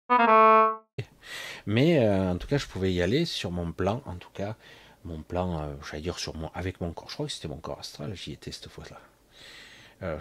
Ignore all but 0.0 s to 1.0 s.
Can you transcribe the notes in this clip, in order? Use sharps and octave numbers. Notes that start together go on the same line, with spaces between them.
B3
A#3
A3